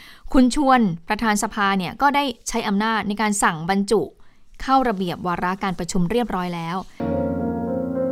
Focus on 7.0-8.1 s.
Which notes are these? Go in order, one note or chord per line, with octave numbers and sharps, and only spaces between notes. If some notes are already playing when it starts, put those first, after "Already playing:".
Already playing: F2 D#3 A#3 C#4
C4
A#3
C4
C4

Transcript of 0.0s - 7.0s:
คุณชวนประธานสภาเนี่ยก็ได้ใช้อำนาจในการสั่งบรรจุเข้าระเบียบวาระการประชุมเรียบร้อยแล้ว